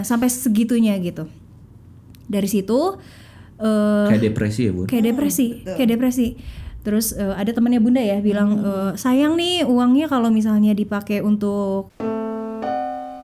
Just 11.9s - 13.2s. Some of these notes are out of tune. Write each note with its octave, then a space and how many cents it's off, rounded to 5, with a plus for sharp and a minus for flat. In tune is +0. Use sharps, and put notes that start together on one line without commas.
A3 +10 C4 -10
C4 +10 D5 +45 F#5 +0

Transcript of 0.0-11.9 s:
Sampai segitunya gitu. Dari situ eh Kayak depresi ya, Bun. kayak depresi kayak depresi terus eh, ada temannya bunda ya bilang eh, sayang nih uangnya kalau misalnya dipakai untuk